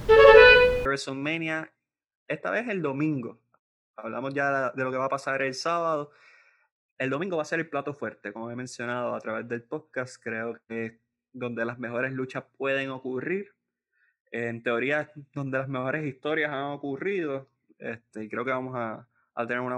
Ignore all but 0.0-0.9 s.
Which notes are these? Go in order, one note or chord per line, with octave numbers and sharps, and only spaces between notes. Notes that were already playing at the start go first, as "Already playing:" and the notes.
A4
C#5
A4
B4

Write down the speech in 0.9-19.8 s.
WrestleMania, esta vez el domingo. Hablamos ya de lo que va a pasar el sábado. El domingo va a ser el plato fuerte, como he mencionado a través del podcast. Creo que es donde las mejores luchas pueden ocurrir en teoría donde las mejores historias han ocurrido. Este, y creo que vamos a, tener una